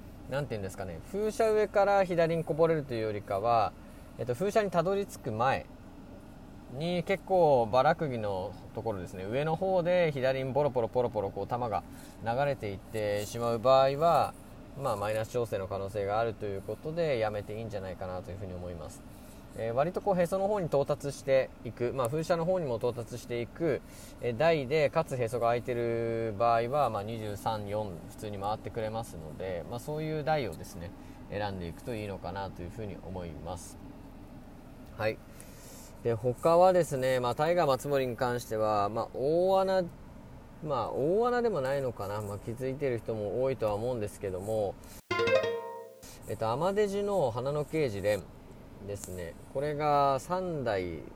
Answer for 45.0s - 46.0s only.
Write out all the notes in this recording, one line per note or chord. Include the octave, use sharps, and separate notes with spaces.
F4
A#4
C5
D#5
A#4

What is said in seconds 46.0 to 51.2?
えっと、アマデジの花の刑事連 ですね、これが3台